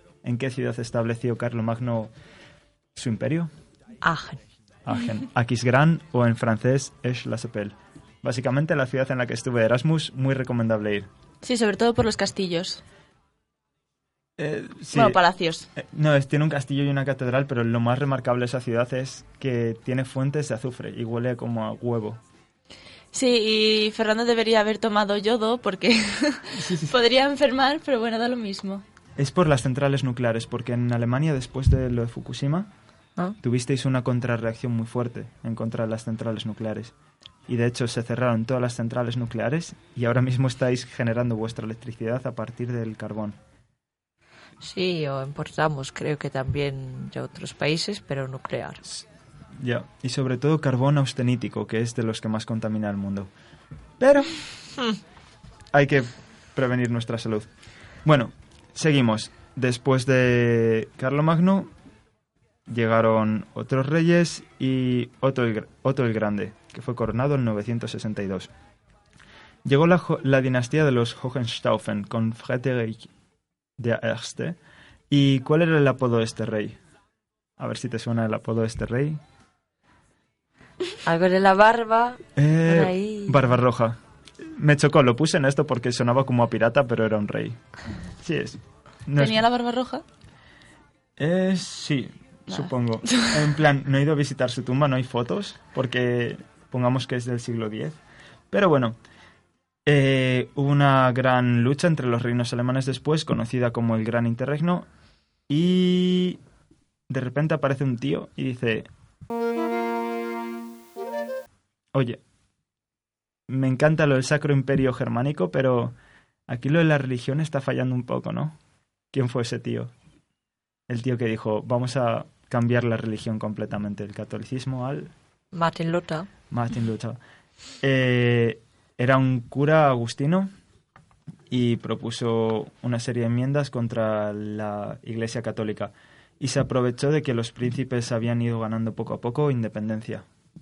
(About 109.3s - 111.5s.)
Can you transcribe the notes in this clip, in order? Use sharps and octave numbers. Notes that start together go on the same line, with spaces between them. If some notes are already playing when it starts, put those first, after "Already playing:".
Already playing: A#3
A#4
E4
F4
A#3 G4
C5
D5
C5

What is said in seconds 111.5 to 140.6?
oye, me encanta lo del Sacro Imperio Germánico, pero aquí lo de la religión está fallando un poco, ¿no? ¿Quién fue ese tío? El tío que dijo, vamos a cambiar la religión completamente, el catolicismo al Martin Luther. Martin Luther. Eh, era un cura agustino y propuso una serie de enmiendas contra la Iglesia Católica y se aprovechó de que los príncipes habían ido ganando poco a poco independencia